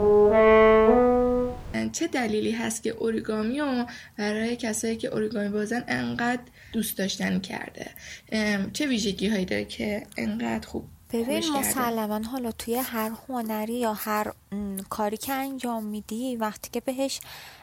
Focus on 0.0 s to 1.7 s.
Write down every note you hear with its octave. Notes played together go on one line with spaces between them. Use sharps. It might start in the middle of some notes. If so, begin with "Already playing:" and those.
Already playing: G#3
A3
B3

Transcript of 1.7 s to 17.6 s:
چه دلیلی هست که اوریگامی و برای کسایی که اوریگامی بازن انقدر دوست داشتن کرده؟ چه ویژگی هایی داره که انقدر خوب ببین مسلما حالا توی هر هنری یا هر کاری که انجام میدی وقتی که بهش